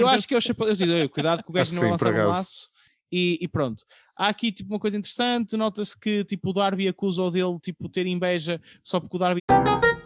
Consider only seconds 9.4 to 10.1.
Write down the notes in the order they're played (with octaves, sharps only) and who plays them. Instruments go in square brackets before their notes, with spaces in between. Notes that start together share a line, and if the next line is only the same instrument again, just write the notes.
[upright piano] C#2 C3 E3 G3 B3 [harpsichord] G4
[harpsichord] G#4
A#4